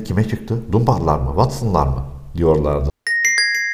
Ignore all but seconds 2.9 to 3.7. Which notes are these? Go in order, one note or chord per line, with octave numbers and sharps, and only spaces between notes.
A#6
C7
G#6
C7